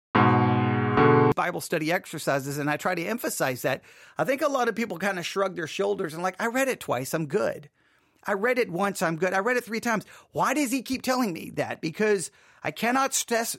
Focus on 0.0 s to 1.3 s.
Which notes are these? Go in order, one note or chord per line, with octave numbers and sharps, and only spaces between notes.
G#2 B2
B2 D3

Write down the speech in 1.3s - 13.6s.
Bible study exercises and I try to emphasize that, I think a lot of people kind of shrug their shoulders and like, I read it twice. I'm good. I read it once. I'm good. I read it three times. Why does he keep telling me that? Because I cannot stress,